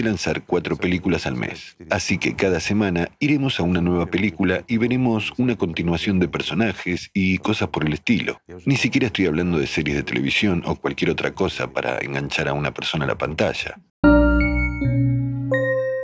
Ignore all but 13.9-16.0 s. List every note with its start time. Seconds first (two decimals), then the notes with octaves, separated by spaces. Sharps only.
14.04 A#1 F#3 D4 D5 A#5 F6
14.41 B1 C#7
14.81 B2 C#4
15.51 C5 A#6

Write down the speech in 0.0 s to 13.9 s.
lanzar cuatro películas al mes. Así que cada semana iremos a una nueva película y veremos una continuación de personajes y cosas por el estilo. Ni siquiera estoy hablando de series de televisión o cualquier otra cosa para enganchar a una persona a la pantalla.